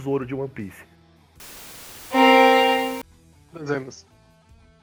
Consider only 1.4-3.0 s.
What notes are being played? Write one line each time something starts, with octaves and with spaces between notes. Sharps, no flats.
C4 A#4